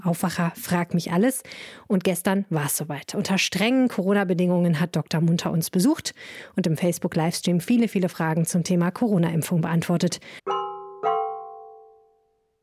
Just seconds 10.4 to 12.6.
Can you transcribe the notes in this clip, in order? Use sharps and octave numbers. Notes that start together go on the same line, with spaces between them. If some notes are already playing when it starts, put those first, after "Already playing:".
G4 A#4 B4 G#5 C6
A4 B4 F5 G5 C6 C#6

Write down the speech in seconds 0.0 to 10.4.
Aufwacher Frag mich alles. Und gestern war es soweit. Unter strengen Corona-Bedingungen hat Dr. Munter uns besucht und im Facebook-Livestream viele, viele Fragen zum Thema Corona-Impfung beantwortet.